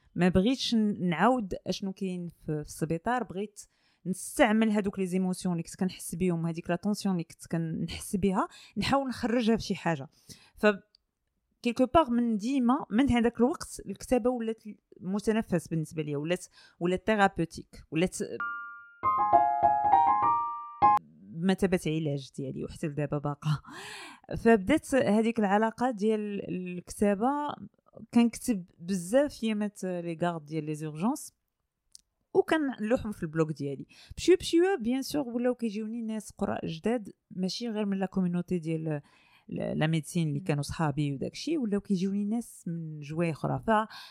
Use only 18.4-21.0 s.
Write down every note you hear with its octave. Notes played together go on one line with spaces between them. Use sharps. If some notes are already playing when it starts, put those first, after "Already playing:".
Already playing: D6 F6
C6 D#6
G#5 C6
F5 G#5
F5 G#5
G#5
G5 A#5
G#5 C6
A#5 D6
G#5 C6